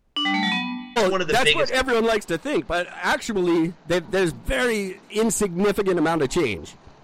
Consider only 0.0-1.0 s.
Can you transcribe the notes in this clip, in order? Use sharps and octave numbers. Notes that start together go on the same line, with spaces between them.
D4
G3
A3
F#3
B3